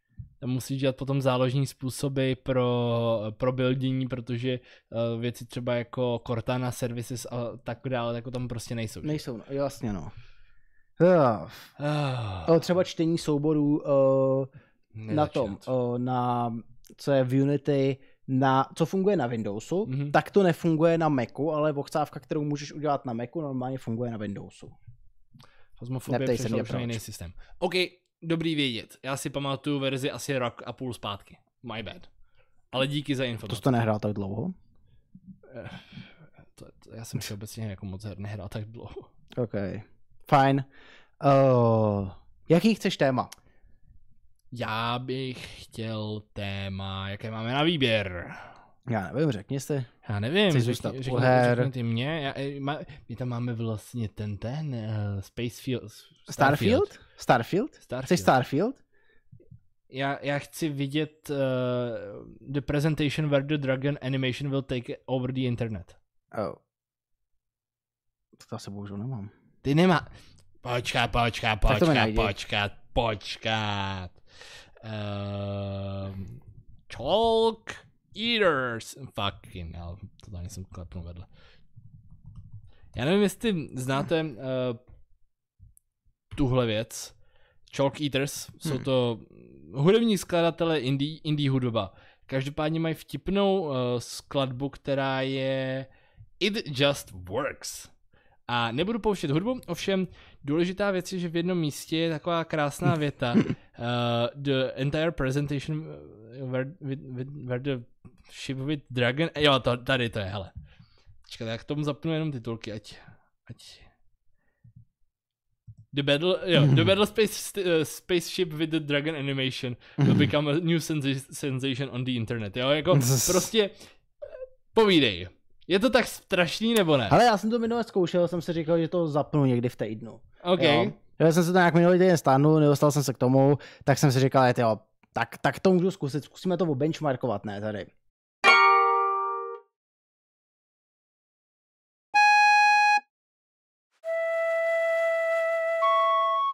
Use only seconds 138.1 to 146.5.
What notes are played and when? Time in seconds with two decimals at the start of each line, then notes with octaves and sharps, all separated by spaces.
138.44 G4 A#4 C#6
142.15 G#5
144.05 E5
145.82 C#6